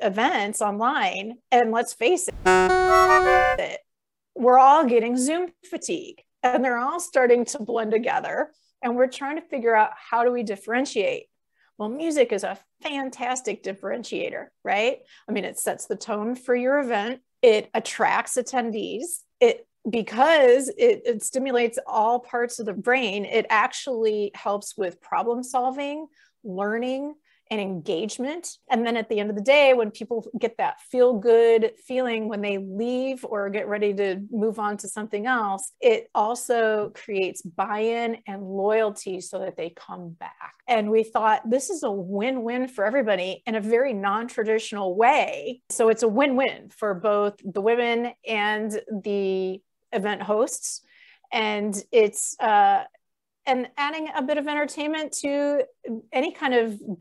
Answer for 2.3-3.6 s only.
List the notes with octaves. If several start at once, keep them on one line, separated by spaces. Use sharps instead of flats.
F#3
F#4
E5 C#6 E6
D#5 A#5 D6
C5 D5 F#5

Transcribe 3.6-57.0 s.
it, we're all getting Zoom fatigue and they're all starting to blend together and we're trying to figure out how do we differentiate. Well music is a fantastic differentiator right? I mean it sets the tone for your event. It attracts attendees. It because it, it stimulates all parts of the brain it actually helps with problem solving learning and engagement. And then at the end of the day, when people get that feel good feeling when they leave or get ready to move on to something else, it also creates buy in and loyalty so that they come back. And we thought this is a win win for everybody in a very non traditional way. So it's a win win for both the women and the event hosts and it's uh, and adding a bit of entertainment to any kind of